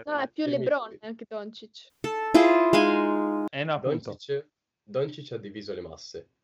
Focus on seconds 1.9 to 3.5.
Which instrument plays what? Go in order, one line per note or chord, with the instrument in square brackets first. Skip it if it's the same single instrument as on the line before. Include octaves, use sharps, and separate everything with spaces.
[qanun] A4
E4 F4 G#4 C5
G#3 D#4 F5 G#5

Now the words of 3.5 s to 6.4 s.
Eh no, appunto. Doncic, Doncic ha diviso le masse